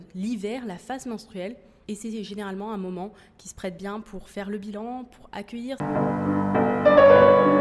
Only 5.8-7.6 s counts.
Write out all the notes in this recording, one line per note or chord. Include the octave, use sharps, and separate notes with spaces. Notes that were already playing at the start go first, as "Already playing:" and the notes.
Already playing: G1 G2 D3
G1
G2
G1
G2 D5
C#5
G1 B4
C#5
D3